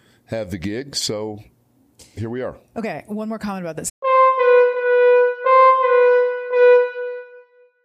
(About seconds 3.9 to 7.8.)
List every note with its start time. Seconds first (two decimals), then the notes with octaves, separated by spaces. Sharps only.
4.04 C5
4.39 B4
4.75 B4
5.46 C5
5.81 B4
6.52 B4